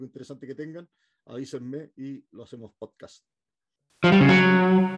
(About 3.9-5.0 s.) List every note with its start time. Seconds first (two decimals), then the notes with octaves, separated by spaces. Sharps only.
4.04 F3
4.12 G3
4.21 C#3
4.29 F#3